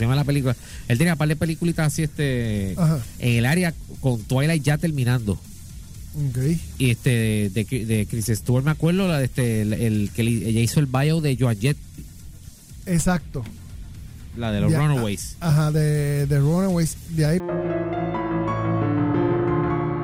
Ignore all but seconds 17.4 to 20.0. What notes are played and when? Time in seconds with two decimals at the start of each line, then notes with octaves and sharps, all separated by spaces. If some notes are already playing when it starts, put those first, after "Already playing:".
Already playing: F3
17.49 A1 D#5
17.65 E3
17.70 E5
17.81 E3
17.93 A1 F5
18.14 A2 B5
18.31 A1
18.48 A2 C#6
18.64 A1
18.81 D3
18.97 E1
19.14 F3
19.31 D3
19.48 D#2 C6
19.63 D#2
19.70 C#6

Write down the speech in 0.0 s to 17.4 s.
llama la película. Él tenía un par de películas así este Ajá. en el área con Twilight ya terminando. Ok. Y este de, de, de Chris Stewart me acuerdo la de este el, el que le- ella hizo el bio de Joan Jett, Exacto. la de los Ya, Runaways. Ajá, de, de Runaways. De ahí